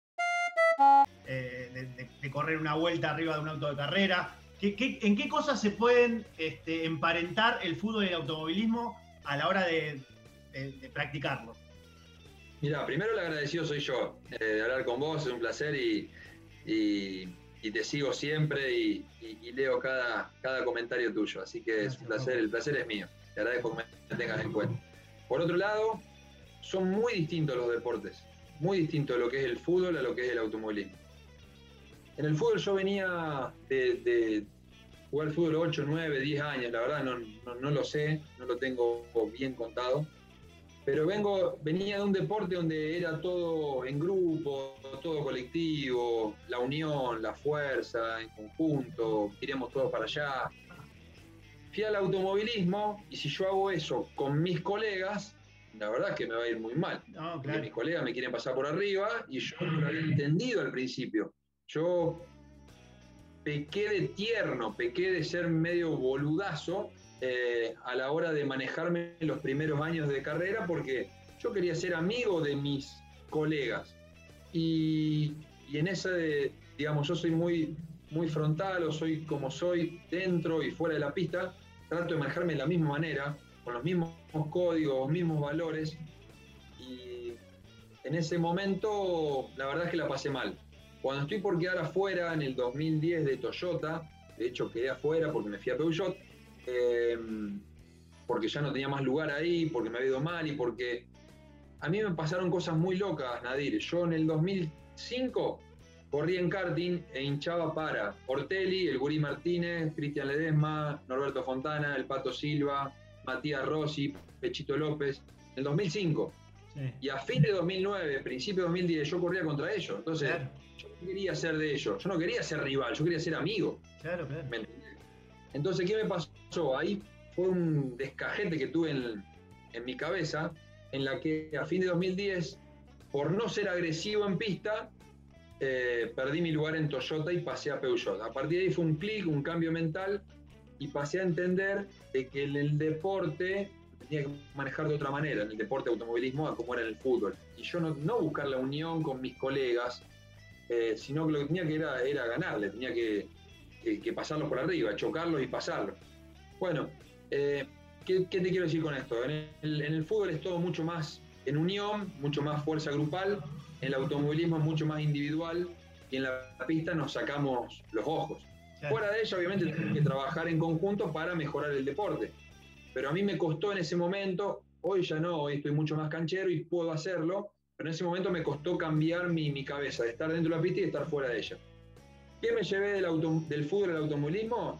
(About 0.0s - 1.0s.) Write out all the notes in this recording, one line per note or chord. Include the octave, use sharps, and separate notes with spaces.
F5
E5
C#4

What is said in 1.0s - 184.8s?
eh, correr una vuelta arriba de un auto de carrera? en qué cosas se pueden este, emparentar el fútbol y el automovilismo a la hora de, practicarlo? Mira, primero el agradecido soy yo eh, de hablar con vos, es un placer y, te sigo siempre y, leo cada, cada comentario tuyo, así que es un placer, el placer es mío, te agradezco que me tengas en cuenta. Por otro lado, son muy distintos los deportes, muy distintos lo que es el fútbol a lo que es el automovilismo. En el fútbol yo venía de, jugar fútbol 8, 9, 10 años, la verdad no, lo sé, no lo tengo bien contado. Pero vengo, venía de un deporte donde era todo en grupo, todo colectivo, la unión, la fuerza, en conjunto, iremos todos para allá. Fui al automovilismo y si yo hago eso con mis colegas, la verdad es que me va a ir muy mal. Porque mis colegas me quieren pasar por arriba y yo no lo había entendido al principio. Yo pequé de tierno, pequé de ser medio boludazo eh, a la hora de manejarme los primeros años de carrera porque yo quería ser amigo de mis colegas. Y, en esa de, digamos, yo soy muy, muy frontal o soy como soy dentro y fuera de la pista, trato de manejarme de la misma manera, con los mismos códigos, mismos valores. Y en ese momento, la verdad es que la pasé mal. Cuando estoy por quedar afuera en el 2010 de Toyota, de hecho quedé afuera porque me fui a Peugeot, eh, porque ya no tenía más lugar ahí, porque me había ido mal y porque a mí me pasaron cosas muy locas, Nadir. Yo en el 2005 corrí en karting e hinchaba para Ortelli, el Guri Martínez, Cristian Ledesma, Norberto Fontana, el Pato Silva, Matías Rossi, Pechito López. En el 2005. Y a fin de 2009, principio de 2010, yo corría contra ellos. Entonces, yo no quería ser de ellos. Yo no quería ser rival, yo quería ser amigo. Claro, claro. Entonces, ¿qué me pasó? Ahí fue un descajete que tuve en, mi cabeza, en la que a fin de 2010, por no ser agresivo en pista, eh, perdí mi lugar en Toyota y pasé a Peugeot. A partir de ahí fue un clic, un cambio mental y pasé a entender de que en el deporte tenía que manejar de otra manera en el deporte de automovilismo como era en el fútbol. Y yo no, no buscar la unión con mis colegas, eh, sino que lo que tenía que era, era ganarle, tenía que, que, pasarlos por arriba, chocarlos y pasarlos. Bueno, eh, ¿qué, te quiero decir con esto? En el, fútbol es todo mucho más en unión, mucho más fuerza grupal, en el automovilismo es mucho más individual y en la pista nos sacamos los ojos. Fuera de ello, obviamente, tenemos que trabajar en conjunto para mejorar el deporte pero a mí me costó en ese momento, hoy ya no, hoy estoy mucho más canchero y puedo hacerlo, pero en ese momento me costó cambiar mi, mi cabeza, de estar dentro de la pista y de estar fuera de ella. ¿Qué me llevé del, auto, del fútbol al automovilismo?